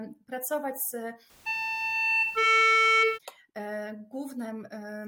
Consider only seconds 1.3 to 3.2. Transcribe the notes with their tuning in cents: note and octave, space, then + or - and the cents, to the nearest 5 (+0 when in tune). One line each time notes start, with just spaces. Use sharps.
A5 +25
A4 +25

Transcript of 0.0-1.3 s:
pracować z